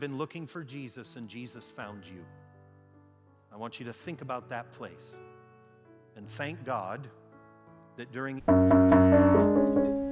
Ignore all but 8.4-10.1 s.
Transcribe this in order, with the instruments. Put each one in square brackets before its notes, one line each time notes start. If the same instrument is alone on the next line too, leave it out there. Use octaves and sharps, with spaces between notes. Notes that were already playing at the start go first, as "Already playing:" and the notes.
[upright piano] F#2
F#2
F#2
D4
G#3
C#4
C#4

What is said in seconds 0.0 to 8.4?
been looking for Jesus and Jesus found you. I want you to think about that place and thank God that during